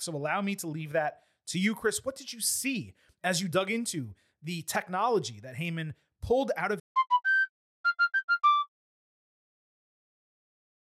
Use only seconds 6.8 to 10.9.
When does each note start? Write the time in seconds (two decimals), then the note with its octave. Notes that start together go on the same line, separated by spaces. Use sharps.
6.96 C6
7.11 B5
7.25 G6
7.85 F6
7.99 F6
8.14 G6
8.29 F6
8.44 D6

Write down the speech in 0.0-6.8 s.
So allow me to leave that to you, Chris. What did you see as you dug into the technology that Heyman pulled out of